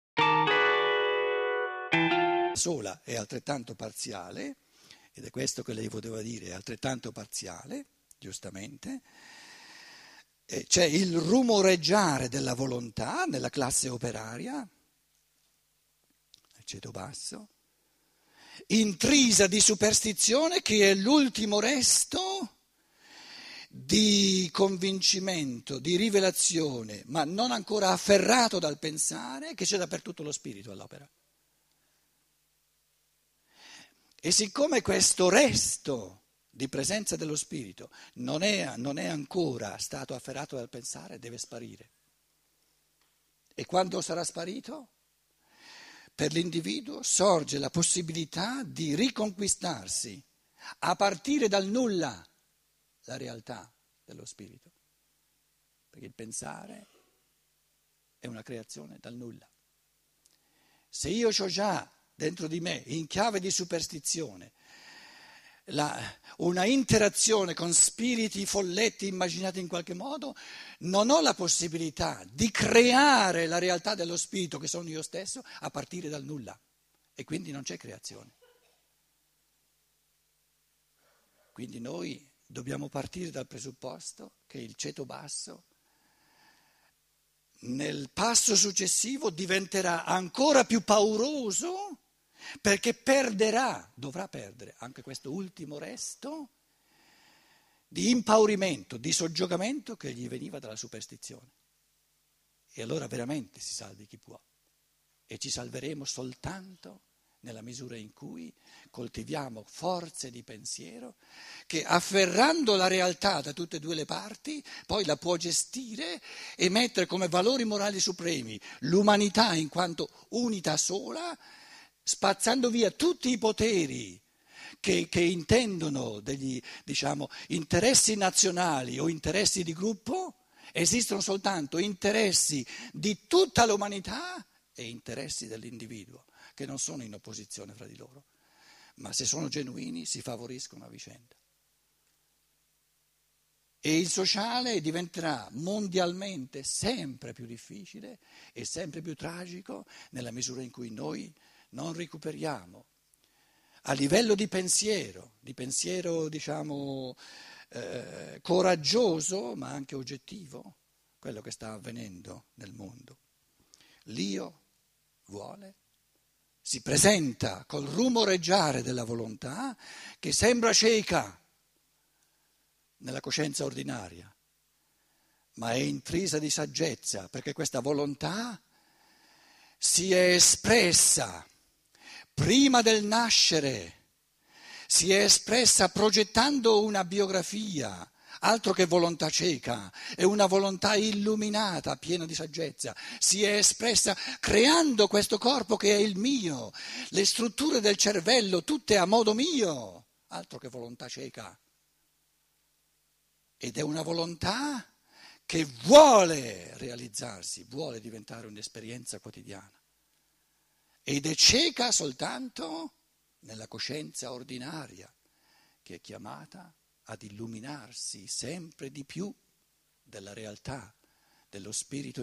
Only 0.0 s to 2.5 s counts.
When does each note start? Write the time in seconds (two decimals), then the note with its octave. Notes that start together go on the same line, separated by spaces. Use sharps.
0.18 D#3 A#4 A5 D6
0.47 F#4 G#4 B4 D5
1.93 E3 G5 A5
2.11 F4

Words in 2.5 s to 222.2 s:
sola è altrettanto parziale, ed è questo che lei poteva dire, è altrettanto parziale, giustamente. C'è il rumoreggiare della volontà nella classe operaria, nel ceto basso, intrisa di superstizione che è l'ultimo resto di convincimento, di rivelazione, ma non ancora afferrato dal pensare, che c'è dappertutto lo spirito all'opera. E siccome questo resto di presenza dello spirito non è, non è ancora stato afferrato dal pensare, deve sparire. E quando sarà sparito? Per l'individuo sorge la possibilità di riconquistarsi a partire dal nulla la realtà dello spirito, perché il pensare è una creazione dal nulla. Se io ho già dentro di me, in chiave di superstizione, la, una interazione con spiriti folletti immaginati in qualche modo, non ho la possibilità di creare la realtà dello spirito che sono io stesso a partire dal nulla e quindi non c'è creazione. Quindi noi dobbiamo partire dal presupposto che il ceto basso nel passo successivo diventerà ancora più pauroso perché perderà, dovrà perdere anche questo ultimo resto di impaurimento, di soggiogamento che gli veniva dalla superstizione. E allora veramente si salvi chi può e ci salveremo soltanto nella misura in cui coltiviamo forze di pensiero che afferrando la realtà da tutte e due le parti, poi la può gestire e mettere come valori morali supremi l'umanità in quanto unità sola, spazzando via tutti i poteri che, che intendono degli diciamo, interessi nazionali o interessi di gruppo, esistono soltanto interessi di tutta l'umanità e interessi dell'individuo che non sono in opposizione fra di loro, ma se sono genuini si favoriscono a vicenda. E il sociale diventerà mondialmente sempre più difficile e sempre più tragico nella misura in cui noi non recuperiamo a livello di pensiero, di pensiero diciamo eh, coraggioso ma anche oggettivo, quello che sta avvenendo nel mondo. L'io vuole, si presenta col rumoreggiare della volontà che sembra cieca nella coscienza ordinaria, ma è intrisa di saggezza perché questa volontà si è espressa prima del nascere, si è espressa progettando una biografia, altro che volontà cieca, è una volontà illuminata, piena di saggezza, si è espressa creando questo corpo che è il mio, le strutture del cervello tutte a modo mio, altro che volontà cieca. Ed è una volontà che vuole realizzarsi, vuole diventare un'esperienza quotidiana. Ed è cieca soltanto nella coscienza ordinaria, che è chiamata ad illuminarsi sempre di più della realtà, dello spirito